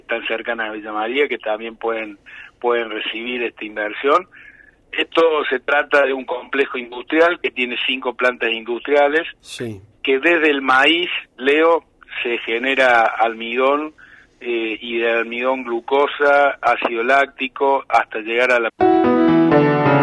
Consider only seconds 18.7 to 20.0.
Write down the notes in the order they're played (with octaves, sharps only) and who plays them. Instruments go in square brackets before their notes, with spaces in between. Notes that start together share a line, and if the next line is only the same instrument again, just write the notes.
[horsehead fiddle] E4 [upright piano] F#4
[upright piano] B3
[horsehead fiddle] E4
[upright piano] E3
[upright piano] D3 [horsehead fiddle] D4
[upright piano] C#3